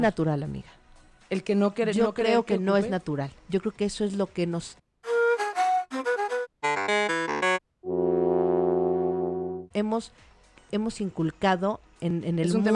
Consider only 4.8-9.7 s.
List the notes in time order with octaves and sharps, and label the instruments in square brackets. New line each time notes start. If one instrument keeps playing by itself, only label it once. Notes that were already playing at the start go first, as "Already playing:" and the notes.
[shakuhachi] A#4
G#4
F#5
C4
B4
G#4
B4
[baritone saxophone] D3
G2
G#3
E3
D2
F#3
[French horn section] F2 F#4